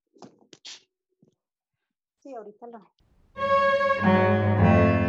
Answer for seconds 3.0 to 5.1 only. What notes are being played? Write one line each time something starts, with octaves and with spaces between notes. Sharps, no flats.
C#5
G#2 F#3
F2 A3